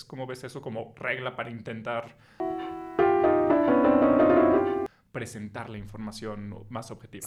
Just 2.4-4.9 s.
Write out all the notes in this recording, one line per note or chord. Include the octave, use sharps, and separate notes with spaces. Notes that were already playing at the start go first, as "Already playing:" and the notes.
Already playing: E4 F#4
F4 G4
D#4 F4
D4 E4
B3 C#4
C4 D4
C#4 D#4
D#4 F4
F4
E4 F#4
F4 G4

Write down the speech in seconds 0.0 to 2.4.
¿Cómo ves eso como regla para intentar